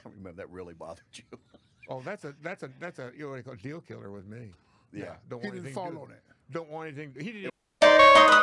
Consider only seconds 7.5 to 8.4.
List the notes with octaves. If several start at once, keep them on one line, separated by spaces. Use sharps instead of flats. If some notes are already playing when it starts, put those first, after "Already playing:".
D#4 C5 D5
C#5
D#4 C6 D#6
B4 D#6